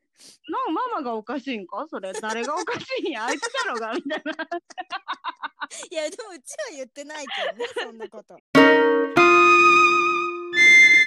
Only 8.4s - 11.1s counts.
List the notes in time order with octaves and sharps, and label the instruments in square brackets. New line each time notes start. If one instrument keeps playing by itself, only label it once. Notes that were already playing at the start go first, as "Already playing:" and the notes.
[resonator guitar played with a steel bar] C#4 D#4 A#4
[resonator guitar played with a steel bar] F4 [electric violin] D#6
[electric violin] A6 C7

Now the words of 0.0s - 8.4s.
なんママがおかしいんか？それ。誰がおかしいんや？あいつだろがみたいな。いや、でもうちは言ってないけどね、そんなこと。